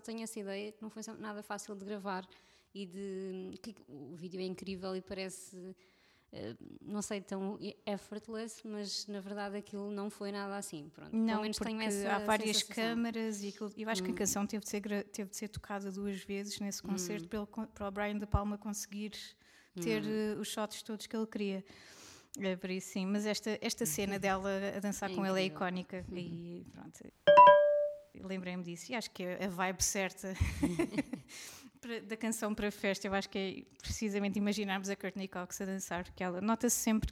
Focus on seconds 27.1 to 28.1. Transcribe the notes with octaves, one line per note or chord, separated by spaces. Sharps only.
D5
B5
D5